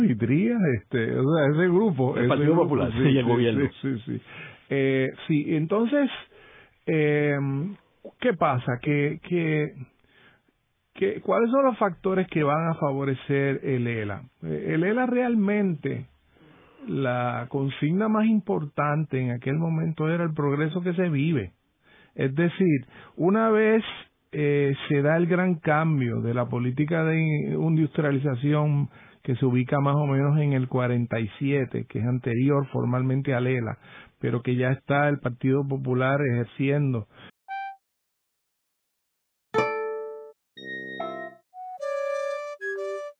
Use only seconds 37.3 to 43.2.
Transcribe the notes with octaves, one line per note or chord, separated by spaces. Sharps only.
G5
A4 D5
C2 A#6
F4 E5
F#5
C#5 D5
G4 G#6
D5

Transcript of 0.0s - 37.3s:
y Trías, este, o sea, ese grupo. El Partido Popular sí, y el gobierno. Sí, sí, eh, sí. entonces, eh, ¿qué pasa? Que, que ¿Cuáles son los factores que van a favorecer el ELA? El ELA realmente, la consigna más importante en aquel momento era el progreso que se vive. Es decir, una vez eh, se da el gran cambio de la política de industrialización que se ubica más o menos en el 47, que es anterior formalmente al ELA, pero que ya está el Partido Popular ejerciendo